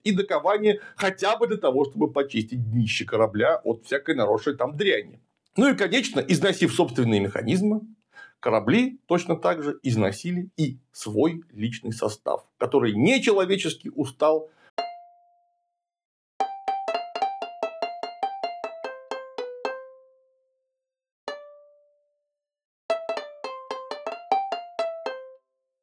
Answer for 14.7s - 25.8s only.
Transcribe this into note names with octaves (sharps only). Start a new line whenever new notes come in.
F5
G5
G5
E5
F5
F5
G5
F5
E5
F5
F5
G5
F5
E5
C5
C5
B4
C5
D5
E5
E5
D5
C5
C5
D5
E5
F5
G5
F5
E5
C5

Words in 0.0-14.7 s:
и докования хотя бы для того, чтобы почистить днище корабля от всякой наросшей там дряни. Ну и, конечно, износив собственные механизмы, корабли точно так же износили и свой личный состав, который нечеловечески устал,